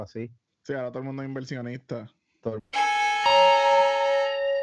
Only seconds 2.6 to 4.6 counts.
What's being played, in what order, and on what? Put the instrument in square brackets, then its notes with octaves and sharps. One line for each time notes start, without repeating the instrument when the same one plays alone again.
[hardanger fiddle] A4 G#5
[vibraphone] C#5 [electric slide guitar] A#5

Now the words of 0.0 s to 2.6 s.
así. Sí, ahora todo el mundo es inversionista. Todo el